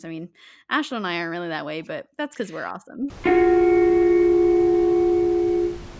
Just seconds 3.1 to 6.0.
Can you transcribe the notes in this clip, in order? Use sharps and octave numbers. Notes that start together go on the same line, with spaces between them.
F4 F#4 G#4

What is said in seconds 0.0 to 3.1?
I mean, Ashley and I aren't really that way, but that's because we're awesome.